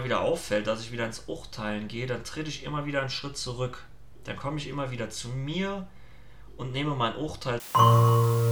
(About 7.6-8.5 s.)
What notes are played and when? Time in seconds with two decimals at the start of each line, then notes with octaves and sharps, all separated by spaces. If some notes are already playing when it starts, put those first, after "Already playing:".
7.75 A#2 C6 C#6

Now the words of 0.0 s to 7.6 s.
wieder auffällt, dass ich wieder ins Urteilen gehe, dann trete ich immer wieder einen Schritt zurück. Dann komme ich immer wieder zu mir und nehme mein Urteil